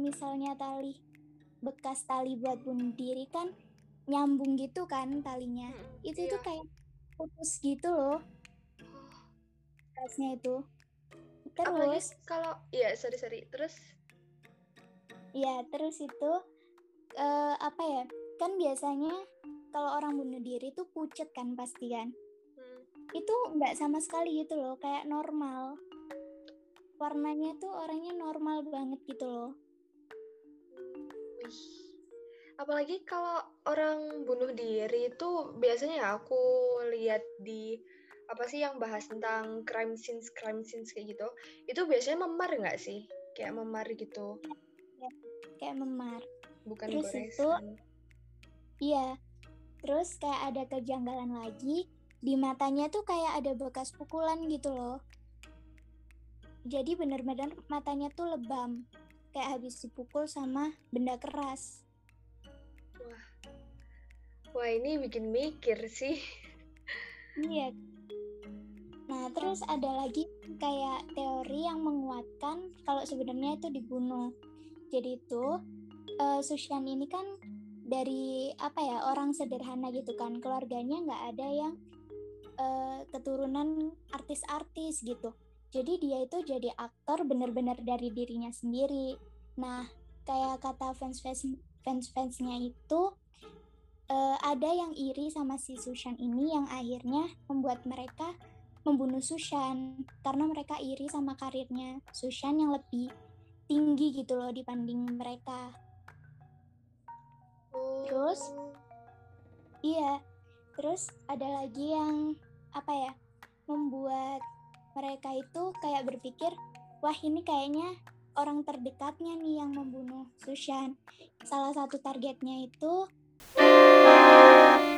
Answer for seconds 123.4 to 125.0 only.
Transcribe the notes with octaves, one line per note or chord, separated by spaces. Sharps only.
D4 F4 F#4 C5 D5 D#5
C4 D#4 G#5